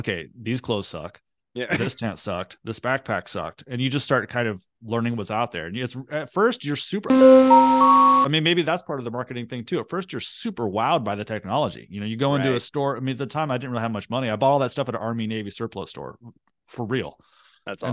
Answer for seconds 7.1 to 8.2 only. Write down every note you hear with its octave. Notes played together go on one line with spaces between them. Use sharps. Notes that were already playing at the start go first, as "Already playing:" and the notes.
Already playing: C4
C5
A#5
C#6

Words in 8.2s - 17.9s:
I mean, maybe that's part of the marketing thing too. At first, you're super wowed by the technology. You know, you go into a store. I mean, at the time I didn't really have much money. I bought all that stuff at an Army Navy surplus store, for real. That's awesome.